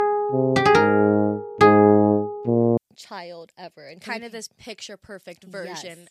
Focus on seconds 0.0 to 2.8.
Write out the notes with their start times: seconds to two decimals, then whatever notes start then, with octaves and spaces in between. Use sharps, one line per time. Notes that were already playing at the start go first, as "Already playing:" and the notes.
Already playing: G#4
0.32 C3
0.56 G4
0.65 G#4
0.74 G#2 A#4
1.61 G#2 G#4
2.46 A#2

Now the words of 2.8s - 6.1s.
child ever, and kind of this picture perfect version Yes.